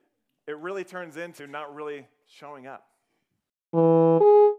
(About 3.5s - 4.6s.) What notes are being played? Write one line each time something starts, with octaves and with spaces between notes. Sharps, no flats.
E3
G#4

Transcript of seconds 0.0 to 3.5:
it really turns into not really showing up.